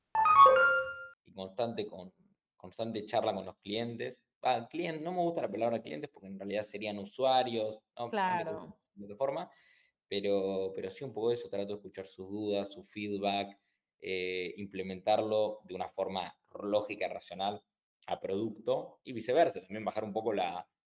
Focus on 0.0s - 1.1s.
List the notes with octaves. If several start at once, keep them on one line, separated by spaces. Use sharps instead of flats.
A5
D#6
C#6
C5
F6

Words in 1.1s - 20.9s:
constante, con, constante charla con los clientes. Ah, cliente, no me gusta la palabra clientes porque en realidad serían usuarios, ¿no? Claro. De, forma, pero, pero sí un poco de eso, trato de escuchar sus dudas, su feedback, eh, implementarlo de una forma lógica, racional a producto y viceversa, también bajar un poco la,